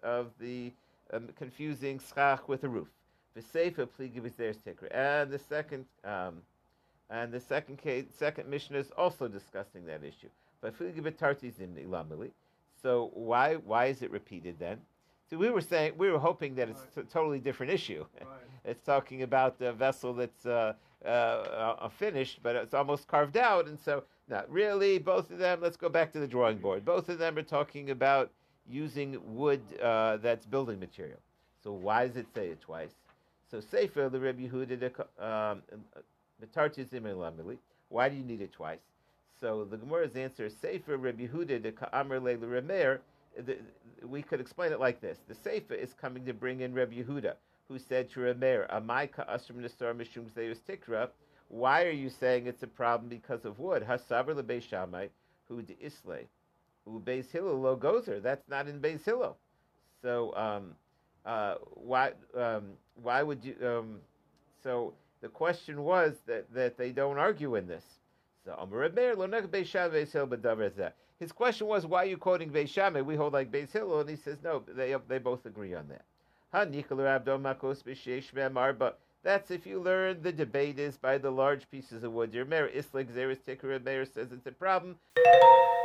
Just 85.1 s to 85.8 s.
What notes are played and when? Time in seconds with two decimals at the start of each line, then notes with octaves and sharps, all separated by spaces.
85.17 B4
85.25 F5
85.33 C5
85.42 A#5